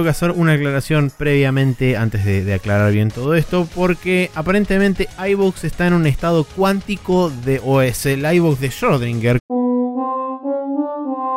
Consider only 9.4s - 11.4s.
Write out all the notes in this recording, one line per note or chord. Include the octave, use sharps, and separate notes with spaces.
B3
C4
C#4
D4
C4